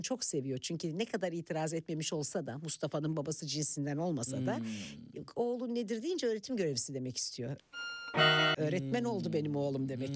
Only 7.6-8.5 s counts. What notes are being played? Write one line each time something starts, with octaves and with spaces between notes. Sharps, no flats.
F6
D#3 D#4 F#4 E5 F5 F#6